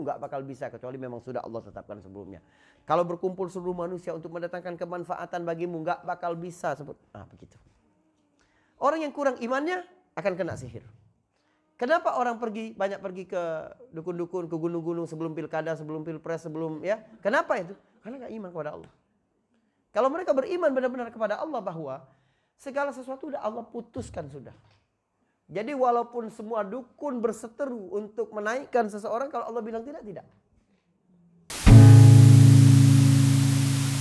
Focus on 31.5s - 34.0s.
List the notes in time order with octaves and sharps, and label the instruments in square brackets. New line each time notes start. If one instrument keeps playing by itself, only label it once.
[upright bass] A2 C#3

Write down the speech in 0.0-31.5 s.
nggak bakal bisa kecuali memang sudah Allah tetapkan sebelumnya. Kalau berkumpul seluruh manusia untuk mendatangkan kemanfaatan bagimu, nggak bakal bisa. Ah, begitu. Orang yang kurang imannya akan kena sihir. Kenapa orang pergi banyak pergi ke dukun-dukun, ke gunung-gunung sebelum pilkada, sebelum pilpres, sebelum ya? Kenapa itu? Karena nggak iman kepada Allah. Kalau mereka beriman benar-benar kepada Allah bahwa segala sesuatu sudah Allah putuskan sudah. Jadi walaupun semua dukun berseteru untuk menaikkan seseorang, kalau Allah bilang tidak, tidak.